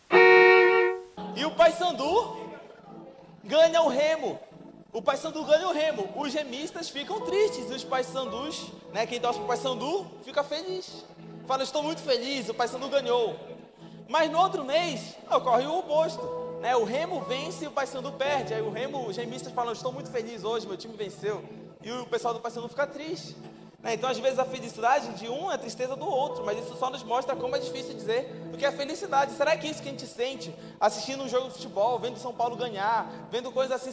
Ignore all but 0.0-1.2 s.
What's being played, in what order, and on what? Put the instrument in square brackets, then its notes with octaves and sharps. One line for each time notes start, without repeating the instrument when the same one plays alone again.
[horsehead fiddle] F#4 A#4